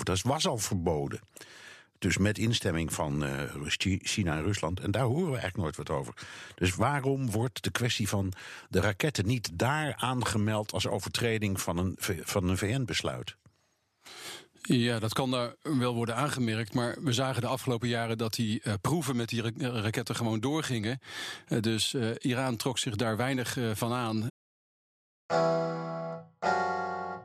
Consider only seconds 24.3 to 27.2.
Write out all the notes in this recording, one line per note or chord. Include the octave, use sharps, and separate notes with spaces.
E3 G3 B3 C#4 E4
F#2 F3 G3 C#4 F#4